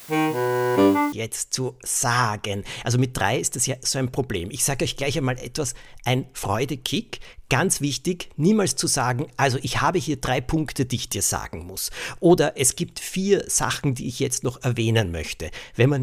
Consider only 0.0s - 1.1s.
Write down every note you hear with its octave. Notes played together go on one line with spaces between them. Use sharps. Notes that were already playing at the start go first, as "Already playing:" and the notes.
D#3
B2
G2
D4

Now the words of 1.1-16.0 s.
jetzt zu sagen. Also mit drei ist das ja so ein Problem. Ich sage euch gleich einmal etwas, ein Freudekick. Ganz wichtig, niemals zu sagen, also ich habe hier drei Punkte, die ich dir sagen muss. Oder es gibt vier Sachen, die ich jetzt noch erwähnen möchte. Wenn man